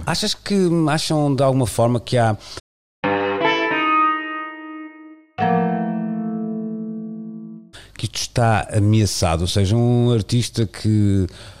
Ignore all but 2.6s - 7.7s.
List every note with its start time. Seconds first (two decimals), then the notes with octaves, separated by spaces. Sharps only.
3.04 G2
3.41 E4 A4
3.71 D#4
5.38 E3 F3 A3 A#3 F#5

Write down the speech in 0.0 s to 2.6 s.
Achas que acham de alguma forma que há